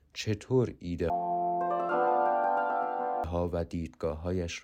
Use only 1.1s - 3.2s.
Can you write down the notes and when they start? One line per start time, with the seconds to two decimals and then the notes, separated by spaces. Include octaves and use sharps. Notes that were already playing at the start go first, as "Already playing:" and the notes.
Already playing: F3 A3 C4 G5
1.61 C5
1.70 D5
1.79 E5
1.89 B3 D4 F4 F5
2.07 A5
2.25 G5
2.44 G5
2.57 F5
2.70 E5
2.82 F5
2.98 B3 F4